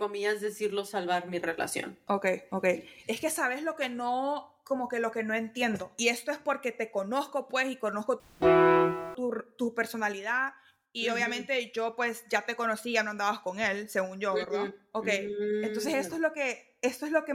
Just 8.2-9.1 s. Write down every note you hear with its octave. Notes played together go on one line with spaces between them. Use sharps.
E3 F#4